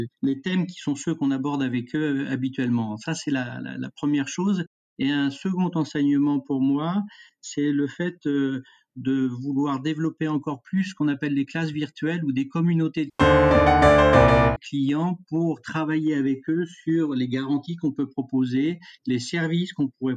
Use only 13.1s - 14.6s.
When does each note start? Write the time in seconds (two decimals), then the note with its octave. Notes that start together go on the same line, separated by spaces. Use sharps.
13.19 D#2 D3 C5
13.51 D#2 D3 D5
13.66 F#5
13.81 D2 D3 D5
13.98 C5
14.13 C2 A#2 D5
14.28 D5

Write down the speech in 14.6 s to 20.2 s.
clients pour travailler avec eux sur les garanties qu'on peut proposer, les services qu'on pourrait